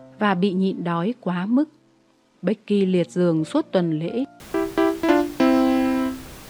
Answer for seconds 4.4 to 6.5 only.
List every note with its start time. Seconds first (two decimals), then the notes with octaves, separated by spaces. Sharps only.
4.54 E4 G4
4.78 E4 G4
5.03 E4
5.09 D4 F4
5.40 C4 E4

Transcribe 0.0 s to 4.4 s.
và bị nhịn đói quá mức. Becky liệt giường suốt tuần lễ,